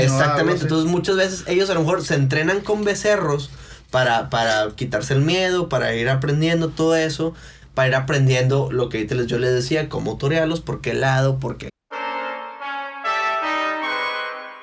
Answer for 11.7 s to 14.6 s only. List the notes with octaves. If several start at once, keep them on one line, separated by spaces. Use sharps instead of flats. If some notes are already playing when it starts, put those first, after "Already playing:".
A#3 C#4 D4 A4 A#4 C5
C#4
G4 A4 D5 E5
G3 D#4
G#3 C4 G4 B4 C6 C#6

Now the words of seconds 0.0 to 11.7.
Exactamente, entonces muchas veces ellos a lo mejor se entrenan con becerros para, para quitarse el miedo, para ir aprendiendo todo eso, para ir aprendiendo lo que yo les decía, cómo torearlos, por qué lado, por qué